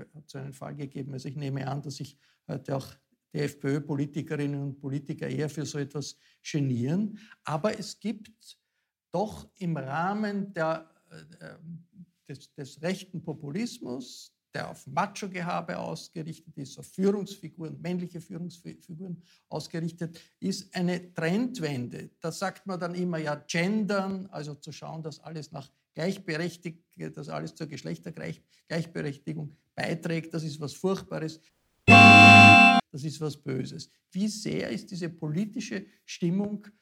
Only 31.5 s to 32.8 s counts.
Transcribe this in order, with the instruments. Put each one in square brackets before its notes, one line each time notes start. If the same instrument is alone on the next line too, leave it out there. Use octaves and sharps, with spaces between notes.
[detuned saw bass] G#2 [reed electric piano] G3 A#3 C#6 [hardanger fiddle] C4 F5 [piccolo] E7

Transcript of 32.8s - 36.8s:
das ist was Böses. Wie sehr ist diese politische Stimmung,